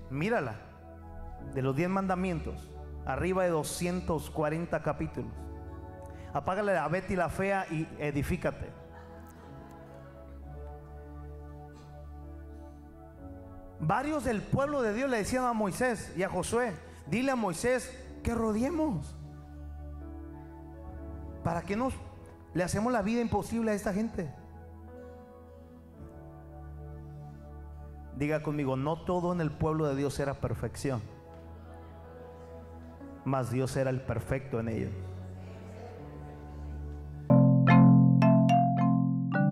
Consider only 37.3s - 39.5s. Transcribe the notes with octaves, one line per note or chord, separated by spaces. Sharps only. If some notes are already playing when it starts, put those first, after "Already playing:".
Already playing: C3 F3 A3 C4 D5
C3 F3 A3 C4
C3 F3 A3 C4 E5
F5
C3 F3 A3 C4
D3 G3 D4